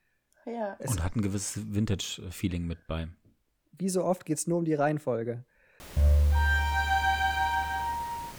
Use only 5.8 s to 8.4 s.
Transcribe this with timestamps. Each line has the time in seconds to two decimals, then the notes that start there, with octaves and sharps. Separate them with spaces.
5.96 D2
6.34 G5 A#5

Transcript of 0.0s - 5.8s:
Ja. Und hat ein gewisses Vintage-Feeling mit bei. Wie so oft geht es nur um die Reihenfolge.